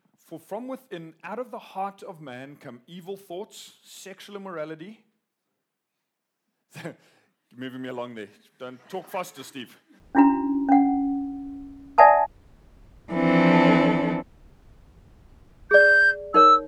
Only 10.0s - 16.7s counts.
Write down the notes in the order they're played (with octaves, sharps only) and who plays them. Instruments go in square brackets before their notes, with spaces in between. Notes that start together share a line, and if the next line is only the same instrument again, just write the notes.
[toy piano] C#4 D4 E4 F#4 A#5
C#4 F#5
D5 E5 F#5 G#5 A5 D#6
[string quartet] E3 F3 C4 D4 A4
[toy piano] G#4 D5 [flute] G6
[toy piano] D#4 A#4 C#5 [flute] E6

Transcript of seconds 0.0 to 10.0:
For from within, out of the heart of man, come evil thoughts, sexual immorality. Moving me along there. Don't talk faster, Steve.